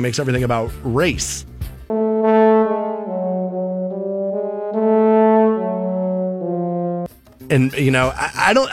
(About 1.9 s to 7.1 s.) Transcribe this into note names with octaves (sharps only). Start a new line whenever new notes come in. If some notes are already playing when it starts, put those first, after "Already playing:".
Already playing: A3
A3
G#3
F#3
F#3
G3
G#3
A3
F#3
F3